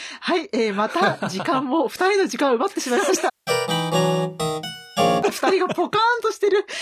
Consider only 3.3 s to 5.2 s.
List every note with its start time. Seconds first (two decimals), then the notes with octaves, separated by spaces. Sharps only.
3.47 A#4 B4 D5 E5 G5
3.68 E3 D#4 G5 B5
3.92 E3 F#3 D4 G#5 A#5
4.40 D#3 E5 D#6
4.63 F#5
4.97 A#1 D#3 C#5 D5 F5 G#5